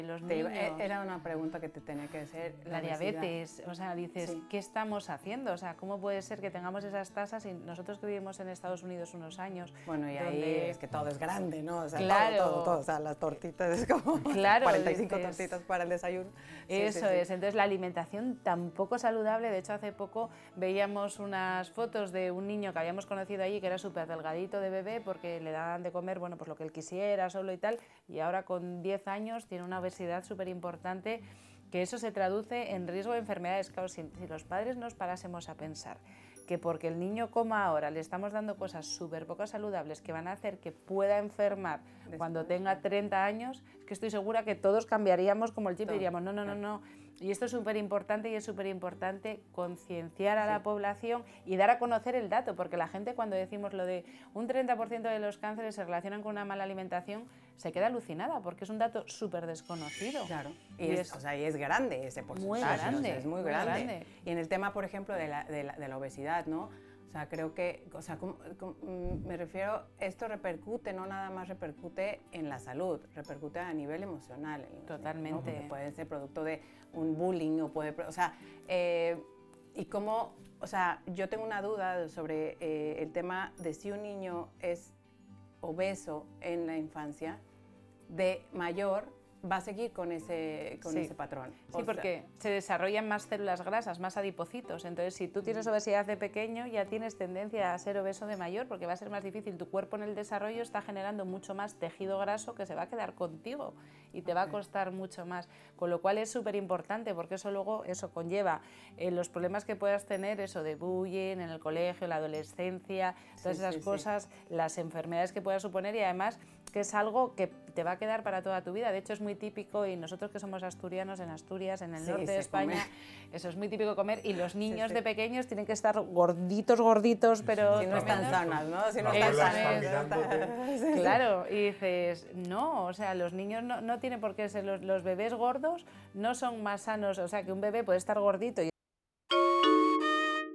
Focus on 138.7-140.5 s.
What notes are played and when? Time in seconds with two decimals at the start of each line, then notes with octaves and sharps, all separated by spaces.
139.31 F4 C#5 D#5 C#6
139.63 D#4 F#4 A4
140.01 D#5